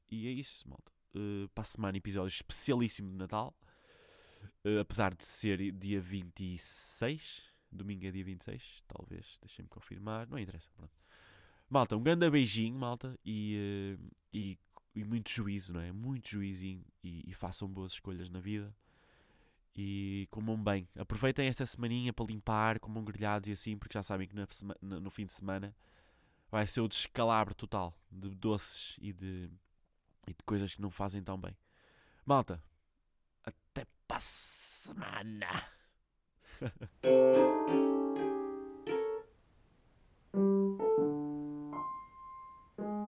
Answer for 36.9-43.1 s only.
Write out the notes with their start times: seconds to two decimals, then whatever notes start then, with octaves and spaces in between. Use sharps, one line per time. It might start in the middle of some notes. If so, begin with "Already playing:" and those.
37.03 C3 A3 C#6
37.33 A3 D4 D#4 G#4
37.67 C#4 G4 A4
38.16 G4 G#4
38.87 A4 A#4 C#5
40.34 G3
40.79 A4
40.97 D3
41.73 C6
42.78 G#3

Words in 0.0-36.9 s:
E é isso, malta. Uh, para a semana, episódio especialíssimo de Natal. Uh, apesar de ser dia 26. Domingo é dia 26. Talvez, deixem-me confirmar. Não interessa, pronto. Malta, um grande beijinho, malta. E, e e muito juízo, não é? Muito juízo e, e, façam boas escolhas na vida e comam bem. Aproveitem esta semaninha para limpar, comam grelhados e assim, porque já sabem que na, no fim de semana vai ser o descalabro total de doces e de, e de coisas que não fazem tão bem. Malta, até para a semana.